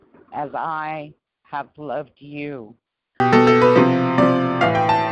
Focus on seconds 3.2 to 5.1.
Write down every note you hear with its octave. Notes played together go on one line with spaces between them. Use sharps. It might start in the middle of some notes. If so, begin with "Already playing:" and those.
Already playing: B2 G4
B2 A4
A4
B4
C3 F3
C3 F3 D5
A2 E3 F5
G5
A5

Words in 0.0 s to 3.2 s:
as I have loved you.